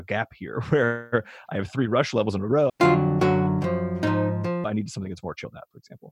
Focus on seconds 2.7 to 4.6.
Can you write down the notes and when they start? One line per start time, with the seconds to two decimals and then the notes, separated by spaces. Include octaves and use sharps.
2.81 F2 D3 F#3 F4
3.21 F#2 D3 F#3 F#4
3.62 F#2 F3
4.03 G#2 F3 D#4
4.44 F3